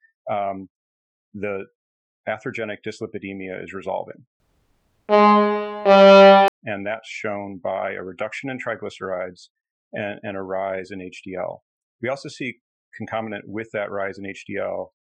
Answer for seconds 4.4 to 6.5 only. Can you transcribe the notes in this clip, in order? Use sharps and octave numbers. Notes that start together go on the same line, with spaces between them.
G#3
G3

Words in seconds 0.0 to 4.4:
um, the atherogenic dyslipidemia is resolving.